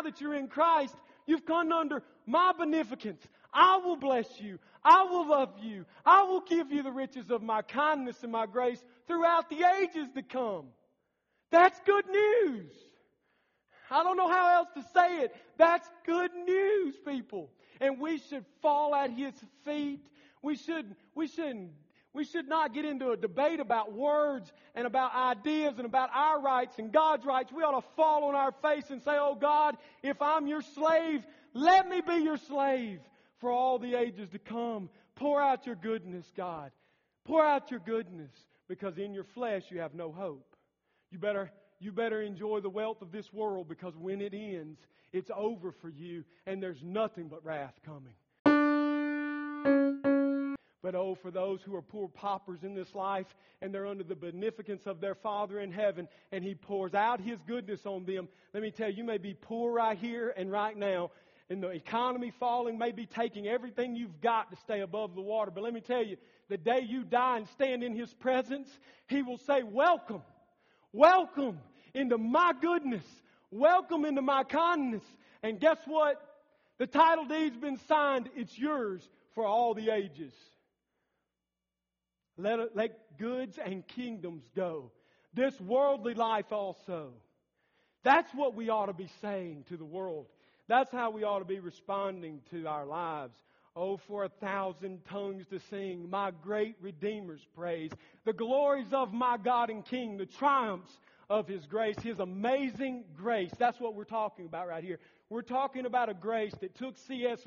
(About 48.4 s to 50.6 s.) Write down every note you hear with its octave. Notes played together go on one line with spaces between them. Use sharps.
D4
C#4
C#4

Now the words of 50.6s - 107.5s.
But oh, for those who are poor paupers in this life and they're under the beneficence of their Father in heaven and He pours out His goodness on them. Let me tell you, you may be poor right here and right now and the economy falling may be taking everything you've got to stay above the water. But let me tell you, the day you die and stand in His presence, He will say, welcome, welcome into my goodness. Welcome into my kindness. And guess what? The title deed's been signed. It's yours for all the ages. Let, let goods and kingdoms go. This worldly life also. That's what we ought to be saying to the world. That's how we ought to be responding to our lives. Oh, for a thousand tongues to sing my great Redeemer's praise, the glories of my God and King, the triumphs of His grace, His amazing grace. That's what we're talking about right here. We're talking about a grace that took C.S.